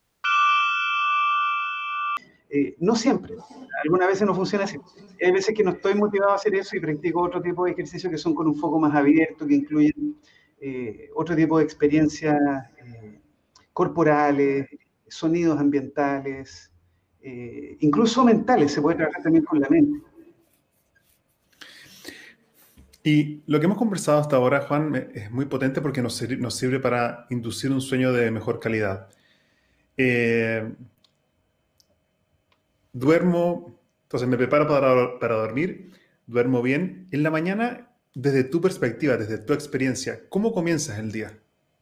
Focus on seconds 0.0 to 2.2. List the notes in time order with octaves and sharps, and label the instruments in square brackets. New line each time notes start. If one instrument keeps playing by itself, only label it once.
[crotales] D6 F6 F#6 D7 E7 G7